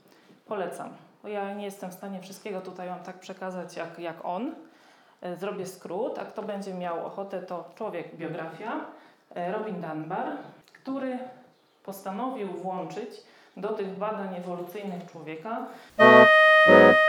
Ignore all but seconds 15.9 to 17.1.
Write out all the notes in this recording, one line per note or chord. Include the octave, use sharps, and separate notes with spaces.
B2 A3 D#5
G#2 F#3 B3